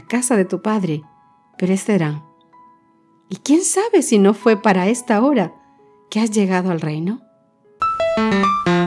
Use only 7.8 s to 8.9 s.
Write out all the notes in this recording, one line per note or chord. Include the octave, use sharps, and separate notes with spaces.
E6
E5
A3
G3
D6
F3